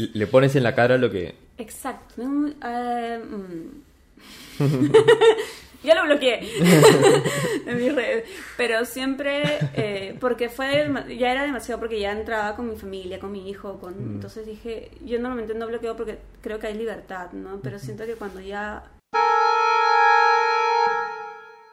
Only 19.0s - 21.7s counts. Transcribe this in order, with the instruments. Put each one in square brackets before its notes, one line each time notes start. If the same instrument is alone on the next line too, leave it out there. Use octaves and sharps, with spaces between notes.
[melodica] A4 A#4 G#5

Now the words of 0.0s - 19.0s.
le pones en la cara lo que Exacto. Eh, mm. ya lo bloqueé en mis redes. Pero siempre, eh, porque fue, ya era demasiado, porque ya entraba con mi familia, con mi hijo, con, entonces dije, yo normalmente no bloqueo porque creo que hay libertad, ¿no? Pero siento que cuando ya